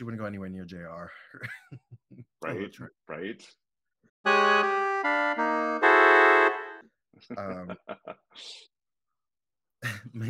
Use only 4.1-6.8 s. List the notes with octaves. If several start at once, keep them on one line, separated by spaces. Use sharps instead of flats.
G#3 G4 C#5 G#5 D#6 F#6
G4
D4 F5 B5
A#3 D#4
E4 F#4 G#4 A4 C5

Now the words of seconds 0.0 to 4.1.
wouldn't go anywhere near jr Right? right. right?